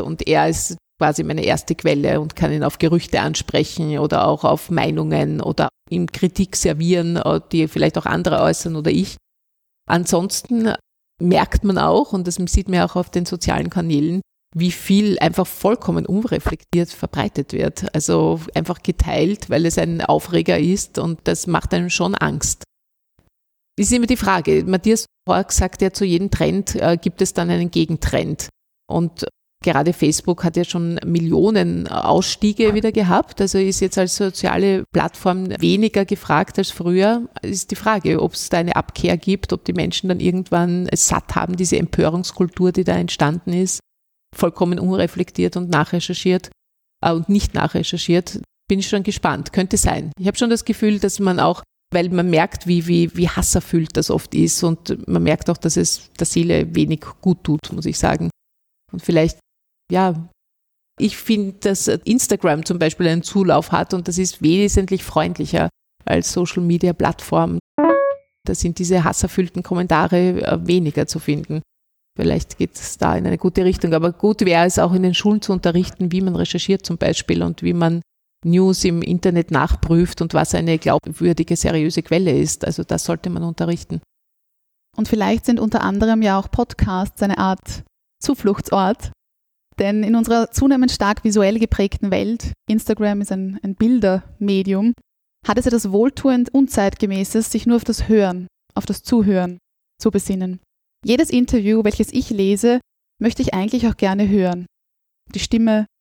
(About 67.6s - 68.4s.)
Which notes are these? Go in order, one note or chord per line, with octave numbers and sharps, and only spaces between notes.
D4
E4
C#5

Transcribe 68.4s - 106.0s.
Da sind diese hasserfüllten Kommentare äh, weniger zu finden. Vielleicht geht es da in eine gute Richtung. Aber gut wäre es auch in den Schulen zu unterrichten, wie man recherchiert zum Beispiel und wie man News im Internet nachprüft und was eine glaubwürdige, seriöse Quelle ist. Also das sollte man unterrichten. Und vielleicht sind unter anderem ja auch Podcasts eine Art Zufluchtsort. Denn in unserer zunehmend stark visuell geprägten Welt, Instagram ist ein, ein Bildermedium, hat es etwas wohltuend Unzeitgemäßes, sich nur auf das Hören, auf das Zuhören zu besinnen. Jedes Interview, welches ich lese, möchte ich eigentlich auch gerne hören. Die Stimme,